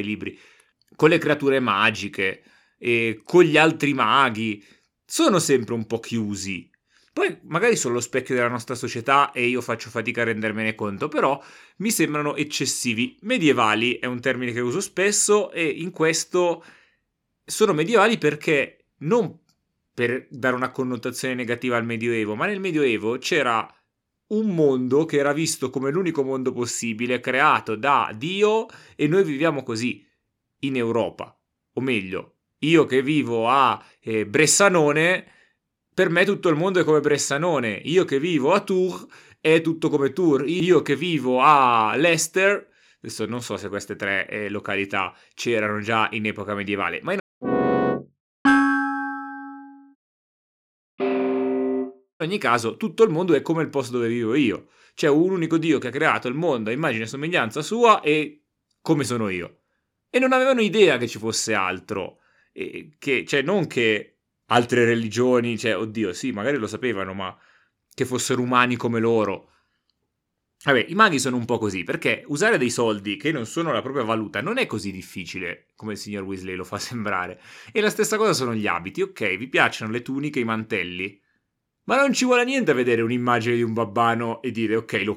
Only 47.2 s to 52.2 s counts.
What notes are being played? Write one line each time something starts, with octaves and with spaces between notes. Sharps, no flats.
F#1 C#2 C3 B3 F#4
C#4 G#5 E6 G6
C4 G4 D5 F5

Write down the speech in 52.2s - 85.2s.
ogni caso tutto il mondo è come il posto dove vivo io. C'è un unico Dio che ha creato il mondo a immagine e somiglianza sua e come sono io. E non avevano idea che ci fosse altro. E che, cioè, non che altre religioni, cioè, oddio, sì, magari lo sapevano, ma che fossero umani come loro. Vabbè, i maghi sono un po' così, perché usare dei soldi che non sono la propria valuta non è così difficile come il signor Weasley lo fa sembrare. E la stessa cosa sono gli abiti, ok, vi piacciono le tuniche i mantelli? Ma non ci vuole niente a vedere un'immagine di un babbano e dire ok, lo